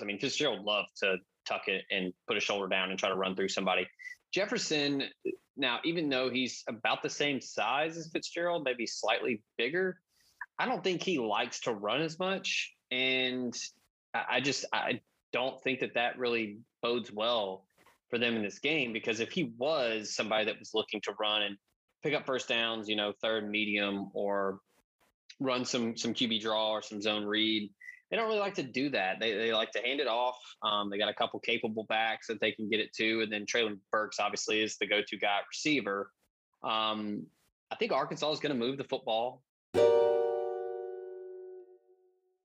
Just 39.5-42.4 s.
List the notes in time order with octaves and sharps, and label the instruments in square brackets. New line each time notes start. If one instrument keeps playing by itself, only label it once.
[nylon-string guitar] F#4 G4 A#4 D5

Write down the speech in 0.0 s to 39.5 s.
I mean, Fitzgerald loved to tuck it and put a shoulder down and try to run through somebody. Jefferson, now, even though he's about the same size as Fitzgerald, maybe slightly bigger, I don't think he likes to run as much. And I just, I don't think that that really bodes well for them in this game because if he was somebody that was looking to run and pick up first downs, you know, third medium or run some some QB draw or some zone read, they don't really like to do that. They, they like to hand it off. Um, they got a couple capable backs that they can get it to, and then Treylon Burks obviously is the go-to guy receiver. Um, I think Arkansas is going to move the football.